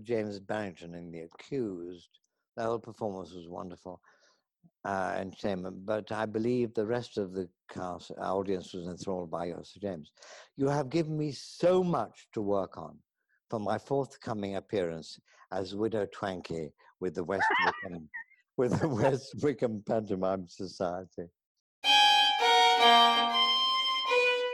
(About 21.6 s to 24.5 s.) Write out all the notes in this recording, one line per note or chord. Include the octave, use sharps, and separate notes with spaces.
G5 G#5
A#4 F#5
A#3 G5
C6
B4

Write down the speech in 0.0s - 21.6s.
James Barrington in The Accused, the whole performance was wonderful uh, entertainment, but I believe the rest of the cast audience was enthralled by your Sir James. You have given me so much to work on for my forthcoming appearance as Widow Twankey with the West Wickham, with the West Wickham Pantomime Society.